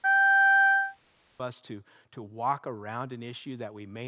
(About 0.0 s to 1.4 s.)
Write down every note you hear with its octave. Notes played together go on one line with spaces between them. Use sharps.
G5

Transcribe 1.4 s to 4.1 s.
us to, to walk around an issue that we may